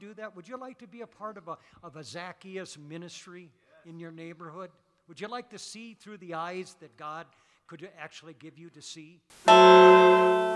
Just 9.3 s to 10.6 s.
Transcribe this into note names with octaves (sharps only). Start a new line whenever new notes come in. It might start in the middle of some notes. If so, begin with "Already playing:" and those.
F#3 A3 C5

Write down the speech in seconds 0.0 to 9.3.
do that? Would you like to be a part of a, of a Zacchaeus ministry in your neighborhood? Would you like to see through the eyes that God could actually give you to see?